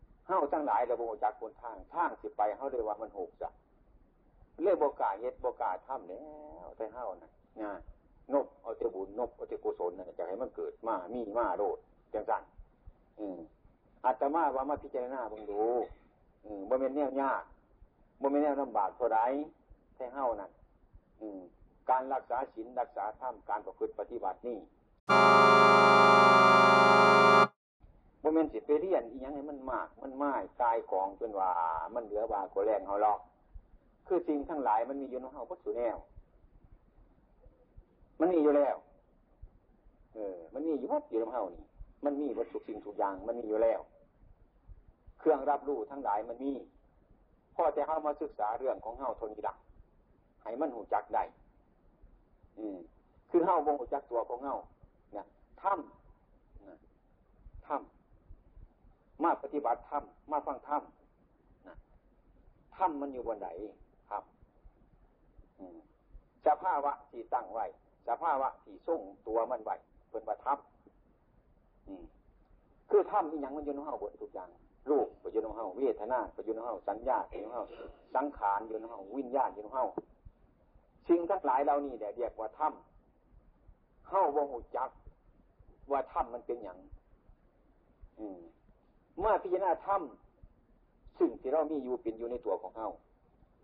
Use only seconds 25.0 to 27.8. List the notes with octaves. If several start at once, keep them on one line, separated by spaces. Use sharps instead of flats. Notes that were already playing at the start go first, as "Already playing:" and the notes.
C3 F#3 G#3 G#4 D6 F6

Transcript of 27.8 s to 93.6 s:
บ่เป็นสิไปเรียนอีหยังให้มันมาก มันไม้กายของจนว่ามันเหลือบาโกแรงเขาหรอกคือสิ่งทั้งหลายมันมีอยู่ในเฮาพุทธแนวมันมีอยู่แล้วเออ มันมีอยู่วัดอยู่ในเฮานี่มันมีวัตถุสิ่งทุกอย่าง มันมีอยู่แล้วเครื่องรับรู้ทั้งหลายมันมีพ่อจะเฮามาศึกษาเรื่องของเฮาทนดักให้มันหูจักได้อืมคือเฮาบ่หูจักตัวของเฮาเนี่ยถ้ำนะถ้ำมาปฏิบัติธรรมาฟังธรรมนะธรรมมันอยู่บนไหนครับสภาวะที่ตั้งไว้สภาวะที่ส่งตัวมันไว้เป็นว่าธรรมคือธรรมอีหยังมันอยู่ในเฮาบนทุกอย่างรูปไปอยู่ในเฮาเวทนาไปอยู่ในเฮาสัญญาไปอยู่ในเฮาสังขารอยู่ในเฮาวิญญาณอยู่ในเฮาสิ่งทั้งหลายเหล่านี้เดียเรียกว่าธรรมเฮาบ่หูจักว่าถ้ำมันเป็นอย่างเมื่อพิจารณาถ้ำซึ่งที่เรามีอยู่เป็นอยู่ในตัวของเฮา